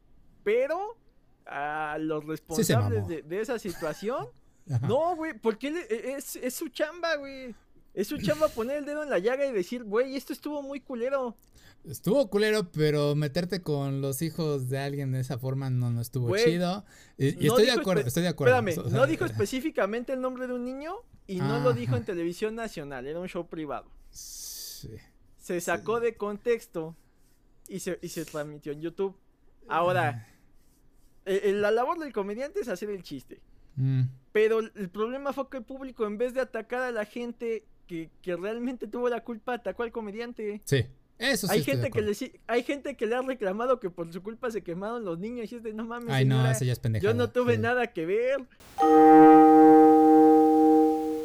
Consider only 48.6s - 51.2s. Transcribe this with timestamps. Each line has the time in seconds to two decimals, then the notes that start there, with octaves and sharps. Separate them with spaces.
48.78 D#4 A#4 G5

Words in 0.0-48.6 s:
pero a los responsables de, esa situación, no, güey, porque e, es, es su chamba, güey. Es su chamba poner el dedo en la llaga y decir, güey, esto estuvo muy culero. Estuvo culero, pero meterte con los hijos de alguien de esa forma no, no estuvo chido. Y, estoy de acuerdo, estoy de acuerdo. Espérame, no dijo específicamente el nombre de un niño y no lo dijo en televisión nacional, era un show privado. Sí. Se sacó de contexto y se, y se transmitió en YouTube. Ahora, eh, eh, la labor del comediante es hacer el chiste. Mm. Pero el problema fue que el público, en vez de atacar a la gente que, realmente tuvo la culpa atacó al comediante. Sí. Eso sí hay gente que le hay gente que le ha reclamado que por su culpa se quemaron los niños y es de no mames. Ay, no, eso ya es Yo no tuve nada que ver.